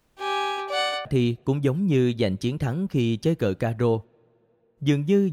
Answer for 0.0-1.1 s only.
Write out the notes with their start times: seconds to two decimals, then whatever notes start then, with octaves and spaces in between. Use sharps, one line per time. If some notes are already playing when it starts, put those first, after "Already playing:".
0.20 G4 G#5
0.69 D5 F#5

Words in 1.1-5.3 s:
thi cũng giống như giành chiến thắng khi chơi cờ caro. Dường như